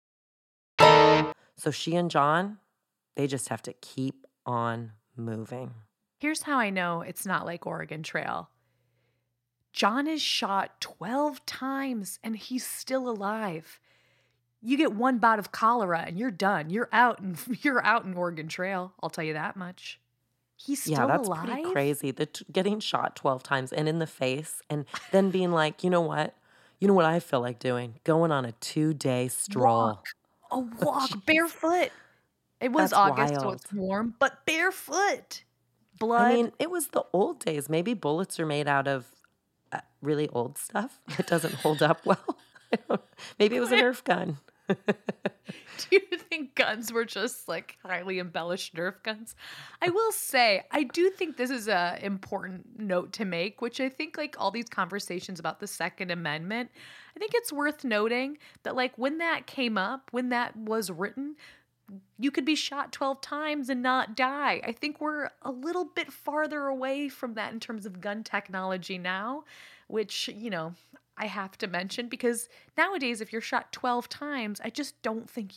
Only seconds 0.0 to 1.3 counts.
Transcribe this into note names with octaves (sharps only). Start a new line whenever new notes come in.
D#3 A#3 A4 D#5 A#5 B5 E6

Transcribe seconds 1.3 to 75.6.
So she and John, they just have to keep on moving. Here's how I know it's not like Oregon Trail. John is shot 12 times and he's still alive. You get one bout of cholera and you're done. You're out and you're out in Oregon Trail. I'll tell you that much. He's still yeah, that's alive. pretty crazy. The t- getting shot 12 times and in the face and then being like, "You know what? You know what I feel like doing? Going on a 2-day stroll." Walk. A walk barefoot. It was That's August, so wild. it's warm, but barefoot. Blood. I mean, it was the old days. Maybe bullets are made out of Uh, really old stuff that doesn't hold up well. Maybe it was a Nerf gun. Do you think guns were just like highly embellished Nerf guns? I will say, I do think this is a important note to make, which I think like all these conversations about the Second Amendment, I think it's worth noting that like when that came up, when that was written, you could be shot 12 times and not die. I think we're a little bit farther away from that in terms of gun technology now, which, you know, I have to mention because nowadays, if you're shot 12 times, I just don't think